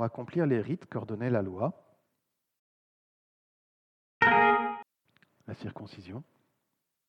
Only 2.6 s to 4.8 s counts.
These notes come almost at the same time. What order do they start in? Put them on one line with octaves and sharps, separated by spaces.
A#4 A#3 G#4